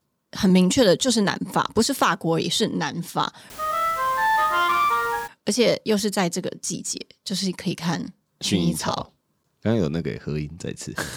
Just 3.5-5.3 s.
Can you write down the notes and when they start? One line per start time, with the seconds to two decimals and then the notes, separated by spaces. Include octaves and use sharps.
3.59 D#5
3.72 E5
3.97 C5
4.17 A5
4.38 D#5
4.52 F4
4.69 D6
4.90 A#4
5.13 G#5